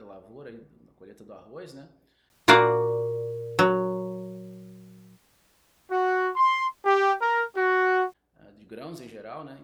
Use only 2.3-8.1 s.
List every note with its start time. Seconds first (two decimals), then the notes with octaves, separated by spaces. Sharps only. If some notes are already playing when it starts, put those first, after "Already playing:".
2.48 A#2 A#3 F#4 D5 F5 A#5
3.59 F#3
5.90 F#4
6.36 C6
6.85 G4
7.22 A#4
7.56 F#4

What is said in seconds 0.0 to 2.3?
lavoura, da colheita do arroz, né,